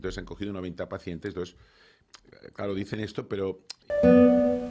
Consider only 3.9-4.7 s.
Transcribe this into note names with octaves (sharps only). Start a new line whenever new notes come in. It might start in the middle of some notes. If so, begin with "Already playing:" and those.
Already playing: D5
B3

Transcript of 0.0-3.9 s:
entonces han cogido 90 pacientes, entonces claro, dicen esto, pero,